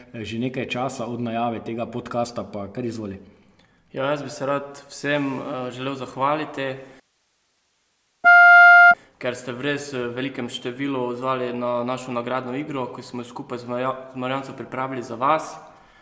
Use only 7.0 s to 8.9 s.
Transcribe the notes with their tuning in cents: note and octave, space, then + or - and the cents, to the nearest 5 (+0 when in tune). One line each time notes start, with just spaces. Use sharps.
F5 +10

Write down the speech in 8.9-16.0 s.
ker ste v res eh, velikem številu odzvali na našo nagradno igro, ki smo jo skupaj z Marjanom pripravili za vas.